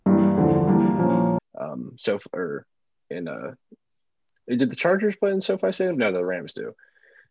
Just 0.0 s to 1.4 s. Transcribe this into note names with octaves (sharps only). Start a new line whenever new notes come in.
G2 E3 G3 A#3
E2 D3 F3
E3 G3 A#3 D4
A#2 F3 A#3 C#4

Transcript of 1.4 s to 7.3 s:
um, so, or in uh, did the Chargers play in SoFi Stadium? No, the Rams do.